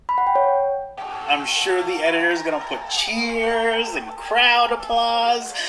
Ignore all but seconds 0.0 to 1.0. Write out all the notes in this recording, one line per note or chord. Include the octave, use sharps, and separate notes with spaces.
B5
F#5
G5
C#5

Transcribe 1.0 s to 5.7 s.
I'm sure the editor's gonna put cheers and crowd applause